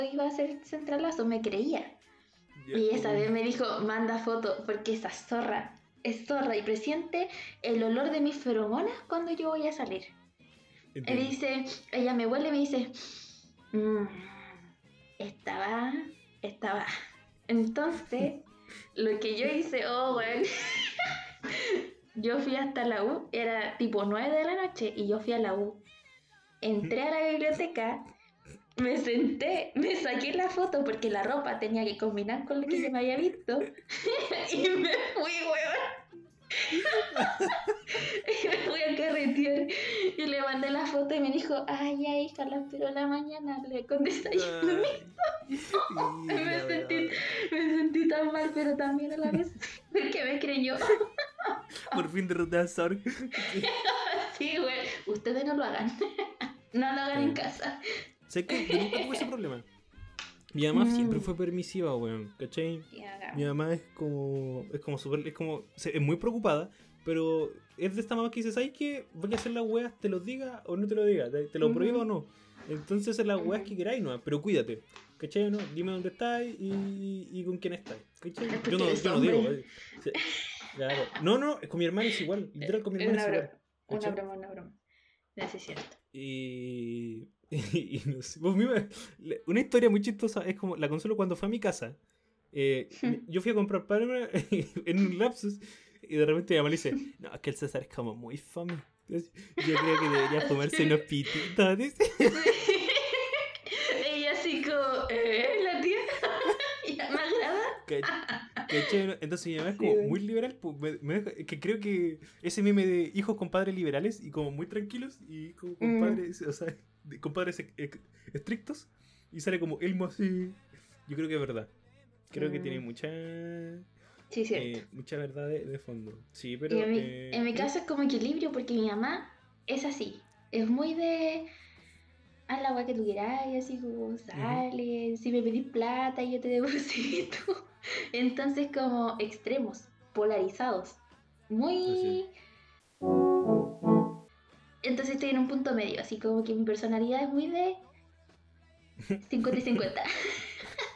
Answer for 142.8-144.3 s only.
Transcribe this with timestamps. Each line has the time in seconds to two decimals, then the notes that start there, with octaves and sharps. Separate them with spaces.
143.02 F#2 E3 B3 C#4 F#4
143.42 F#2 C#3 E3 A3
143.83 F#2 E3 A3